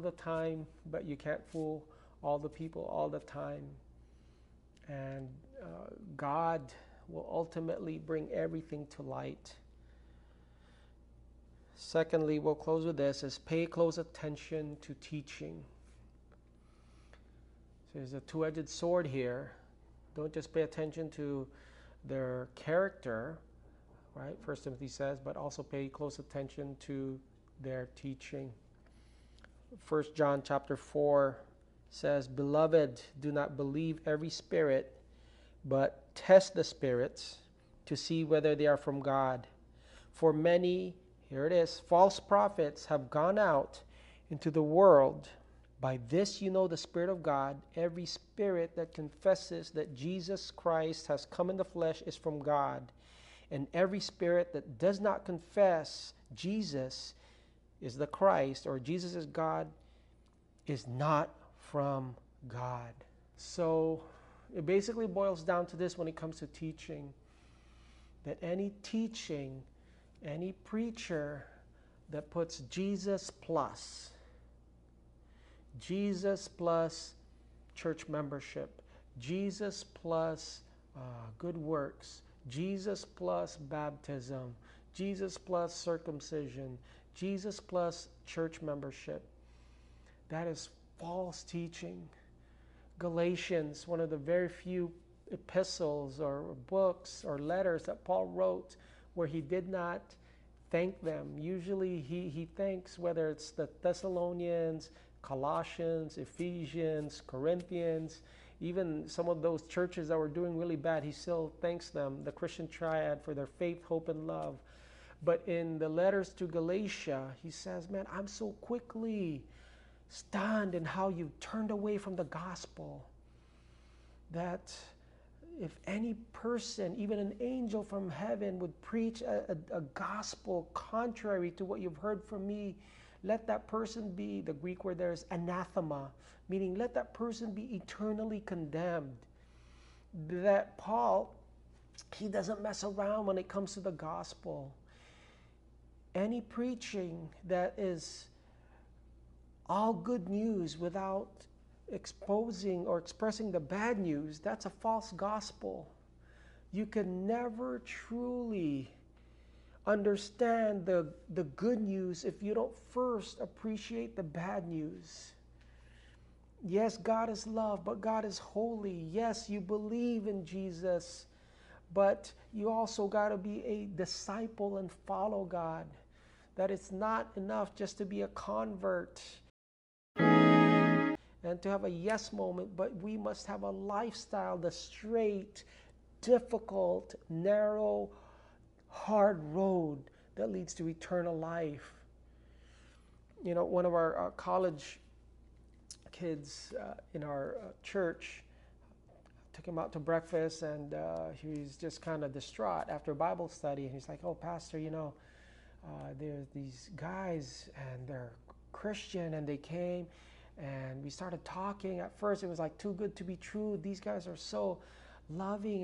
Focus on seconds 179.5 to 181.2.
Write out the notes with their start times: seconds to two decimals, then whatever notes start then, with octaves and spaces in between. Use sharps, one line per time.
180.19 E3 A3 B3 C#4 D#4 G#4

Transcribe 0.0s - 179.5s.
the time, but you can't fool all the people all the time. And uh, God will ultimately bring everything to light. Secondly, we'll close with this is pay close attention to teaching. So there's a two-edged sword here. Don't just pay attention to their character, right? First Timothy says, but also pay close attention to their teaching. First John chapter 4 says, Beloved, do not believe every spirit, but test the spirits to see whether they are from God. For many, here it is, false prophets have gone out into the world. By this you know the Spirit of God. Every spirit that confesses that Jesus Christ has come in the flesh is from God. And every spirit that does not confess Jesus is the Christ or Jesus is God is not from God. So it basically boils down to this when it comes to teaching that any teaching, any preacher that puts Jesus plus, Jesus plus church membership. Jesus plus uh, good works. Jesus plus baptism. Jesus plus circumcision. Jesus plus church membership. That is false teaching. Galatians, one of the very few epistles or books or letters that Paul wrote where he did not thank them. Usually he, he thanks whether it's the Thessalonians, Colossians, Ephesians, Corinthians, even some of those churches that were doing really bad, he still thanks them, the Christian triad, for their faith, hope, and love. But in the letters to Galatia, he says, Man, I'm so quickly stunned in how you've turned away from the gospel that if any person, even an angel from heaven, would preach a, a, a, gospel contrary to what you've heard from me, let that person be, the Greek word there is anathema, meaning let that person be eternally condemned. That Paul, he doesn't mess around when it comes to the gospel. Any preaching that is all good news without exposing or expressing the bad news, that's a false gospel. You can never truly understand the, the good news if you don't first appreciate the bad news. Yes, God is love, but God is holy. Yes, you believe in Jesus, but you also got to be a disciple and follow God. That it's not enough just to be a convert